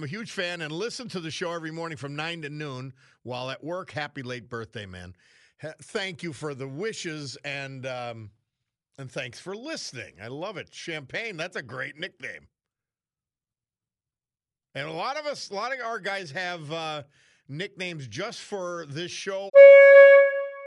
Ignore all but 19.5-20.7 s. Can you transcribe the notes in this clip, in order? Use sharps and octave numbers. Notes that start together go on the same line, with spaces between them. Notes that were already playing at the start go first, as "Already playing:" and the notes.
C#5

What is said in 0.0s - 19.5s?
a huge fan and listen to the show every morning from 9 to noon while at work. Happy late birthday, man. Ha- thank you for the wishes and um, and thanks for listening. I love it. Champagne, that's a great nickname. And a lot of us, a lot of our guys have uh, nicknames just for this show